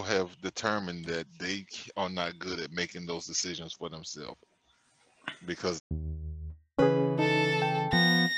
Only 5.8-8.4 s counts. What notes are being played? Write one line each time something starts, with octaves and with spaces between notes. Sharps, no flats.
D#2
C#3 E3 C#4 G#4 B4
D#4 A4 A5
G5
F3 B3 A#6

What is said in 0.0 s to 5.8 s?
have determined that they are not good at making those decisions for themselves because